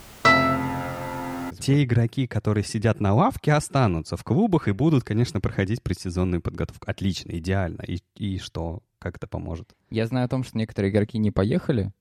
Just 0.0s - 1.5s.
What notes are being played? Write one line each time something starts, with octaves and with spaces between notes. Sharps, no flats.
F1 F2 C#3 E5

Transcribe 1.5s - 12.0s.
те игроки, которые сидят на лавке, останутся в клубах и будут, конечно, проходить предсезонную подготовку. Отлично, идеально. И, и что? Как это поможет? Я знаю о том, что некоторые игроки не поехали.